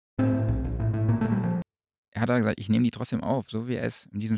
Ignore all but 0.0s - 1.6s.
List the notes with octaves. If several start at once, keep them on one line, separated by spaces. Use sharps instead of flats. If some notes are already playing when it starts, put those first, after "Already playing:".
A2 C4
A2
A#1
A#1
A2
A2
A#2 A#3
A3
A#2
G3
F3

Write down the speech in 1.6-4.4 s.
Er hat aber gesagt, ich nehme die trotzdem auf, so wie er ist, um diesen